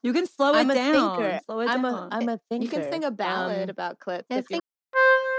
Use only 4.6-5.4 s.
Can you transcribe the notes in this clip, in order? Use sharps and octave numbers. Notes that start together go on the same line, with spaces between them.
C5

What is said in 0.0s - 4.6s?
you can slow I'm it a down. thinker. Slow it I'm down. a I'm a thinker. You can sing a ballad Um, about clits if you.